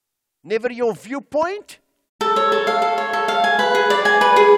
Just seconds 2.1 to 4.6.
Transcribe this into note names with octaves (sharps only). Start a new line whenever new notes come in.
A4
C#5
A4
F5
A4
C#5
A4
F5
G#5
B4
G#4
D5
G#5
B4
G#4